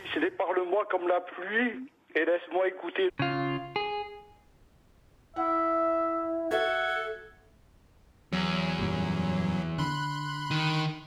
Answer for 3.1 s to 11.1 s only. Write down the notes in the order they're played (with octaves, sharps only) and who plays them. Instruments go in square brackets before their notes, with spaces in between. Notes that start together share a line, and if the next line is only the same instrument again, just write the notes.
[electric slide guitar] C#3 F4
G#4
[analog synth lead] E4 [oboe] E5 [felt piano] F#5
[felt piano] F#4 E5 [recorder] A4 [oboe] F#5 [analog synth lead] G#6
[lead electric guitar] E2 [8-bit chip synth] F#3
[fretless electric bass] F#2 A#2 G3
[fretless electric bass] D3 [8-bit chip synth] B5 C6 F#6
[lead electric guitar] D#3